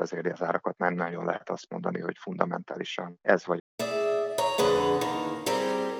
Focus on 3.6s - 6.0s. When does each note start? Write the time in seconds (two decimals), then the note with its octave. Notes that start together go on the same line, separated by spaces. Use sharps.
3.79 G#4 D5 E5
4.38 C#5 A#5
4.58 F2 D3 G#4 B4 F#5
5.01 D#3 A#3
5.46 G3 C4 G4 G#4 A#4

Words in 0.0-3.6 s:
vezéri az árakat, nem nagyon lehet azt mondani, hogy fundamentálisan ez vagy